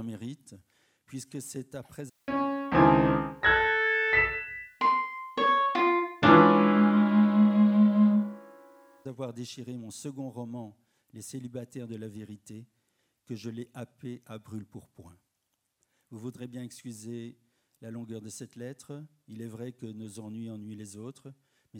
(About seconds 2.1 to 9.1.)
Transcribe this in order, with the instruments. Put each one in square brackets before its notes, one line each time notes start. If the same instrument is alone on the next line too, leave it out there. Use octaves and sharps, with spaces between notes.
[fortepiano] C#4
C#2 D#3 C4 E4 G#5 A5
[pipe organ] A4 [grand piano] F#6 G#6 A#6
[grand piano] B6 E7
[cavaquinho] C6
C#5
F4
[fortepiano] E3 C#4 F4 [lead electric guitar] G#3 [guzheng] D4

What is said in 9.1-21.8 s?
avoir déchiré mon second roman, Les célibataires de la vérité, que je l'ai happé à brûle-pourpoint. Vous voudrez bien excuser la longueur de cette lettre. Il est vrai que nos ennuis ennuient les autres, mais